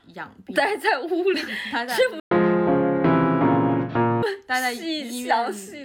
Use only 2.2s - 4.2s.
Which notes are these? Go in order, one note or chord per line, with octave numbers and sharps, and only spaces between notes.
F3 G#3
C#3 F3
C3 E3
A#2 C#3
A#2